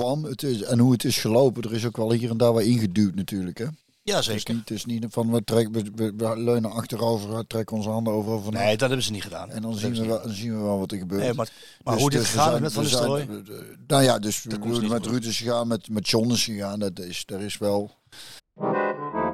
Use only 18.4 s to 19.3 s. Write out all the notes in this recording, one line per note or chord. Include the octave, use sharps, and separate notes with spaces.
C3 D#3 E3 G3 G#3
G#3 D4 F#4 G4 B4 C5
D3
D#2 F3 A3 D#4 E4